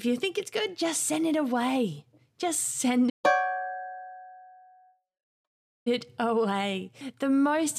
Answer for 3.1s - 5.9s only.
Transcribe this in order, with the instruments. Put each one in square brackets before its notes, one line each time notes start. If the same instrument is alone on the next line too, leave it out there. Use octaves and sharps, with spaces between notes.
[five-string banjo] C#5 D5 [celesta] F#5 G6 G#6